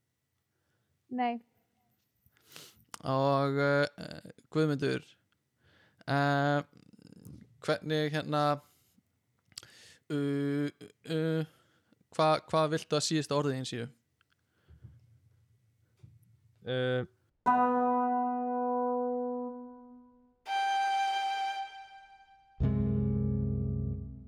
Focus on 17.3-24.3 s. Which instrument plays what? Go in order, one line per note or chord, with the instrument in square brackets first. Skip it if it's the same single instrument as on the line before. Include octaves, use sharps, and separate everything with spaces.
[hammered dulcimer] B3 B4
[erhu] G5
[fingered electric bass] C2 F#2 C3 G#3